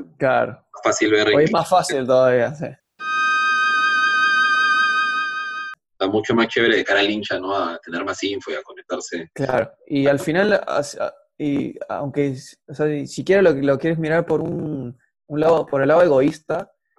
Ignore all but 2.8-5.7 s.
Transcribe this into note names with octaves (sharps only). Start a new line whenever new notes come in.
D#6 G6